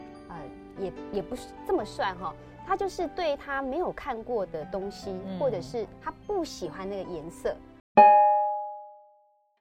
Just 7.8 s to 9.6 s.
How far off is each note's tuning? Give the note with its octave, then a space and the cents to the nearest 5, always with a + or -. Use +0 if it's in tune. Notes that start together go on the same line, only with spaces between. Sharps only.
D#5 -45 G#5 +0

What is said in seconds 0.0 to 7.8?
呃，也也不是这么算哈，他就是对他没有看过的东西，或者是他不喜欢那个颜色，